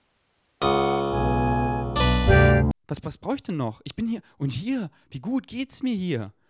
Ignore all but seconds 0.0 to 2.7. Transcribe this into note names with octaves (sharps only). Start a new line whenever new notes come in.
C#2 F#5 D#6
B1 G#5
B1 D4 B4
D2 G2 C3 G4 D5 F5